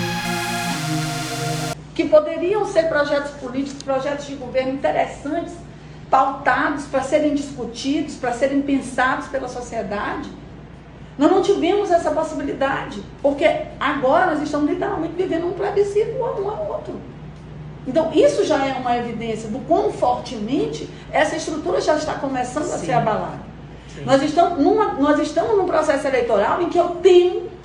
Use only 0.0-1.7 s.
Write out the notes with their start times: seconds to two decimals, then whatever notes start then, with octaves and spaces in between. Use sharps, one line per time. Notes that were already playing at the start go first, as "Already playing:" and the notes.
Already playing: A#2 F3 G#5
0.24 F5
0.69 C3 D#3